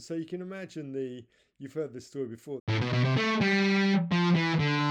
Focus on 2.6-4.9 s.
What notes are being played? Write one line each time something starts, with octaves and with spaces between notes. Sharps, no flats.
A2
B2
B2
C3
A3
G3
F3
E3
D3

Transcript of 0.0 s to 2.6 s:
so you can imagine the, you've heard this story before,